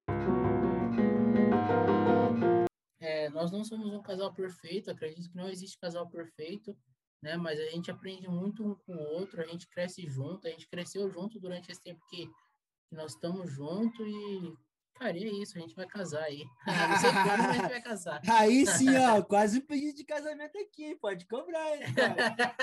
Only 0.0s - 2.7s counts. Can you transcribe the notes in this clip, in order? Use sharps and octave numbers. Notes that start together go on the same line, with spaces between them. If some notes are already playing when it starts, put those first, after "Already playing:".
C#2
B2 F#3
C#2
B2 F#3
A#2
G#3 B3
A#2
G#3 B3
G#2
F3 B3 F4 A#4
G#2
F3 B3 F4 A#4
A#2
F3 A#3 F4